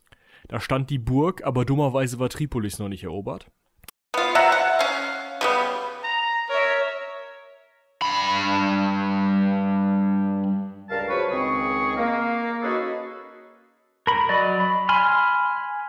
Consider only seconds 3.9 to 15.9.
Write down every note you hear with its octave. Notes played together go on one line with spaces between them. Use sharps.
B3 F4
C3 E5 F#5 A#5
F#5
C#4 F5
C#3 G3 B3
A#5
A#4 C#5 E5
G2 B5
C#2 G2 A#4 F5 A5
F3 F#3 G#4 B4 C#6
C#2 D#3 C4 G#4 C#6
A#3
C#4 D#4 F#4 G#4 A4 B4
A#4 B5
F#3 D5 D#5
B5
G#5 B5 C6 F6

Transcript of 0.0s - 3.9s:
Da stand die Burg, aber dummerweise war Tripolis noch nicht erobert.